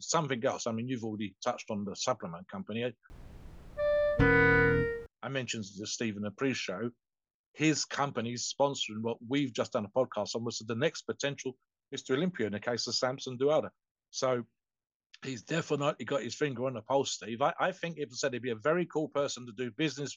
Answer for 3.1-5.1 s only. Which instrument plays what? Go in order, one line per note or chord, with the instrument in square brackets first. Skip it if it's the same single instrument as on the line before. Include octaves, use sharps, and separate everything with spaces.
[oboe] D5
[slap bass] E1 E2 C#4 [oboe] B3 [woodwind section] A#4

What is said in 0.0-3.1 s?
Something else, I mean, you've already touched on the supplement company.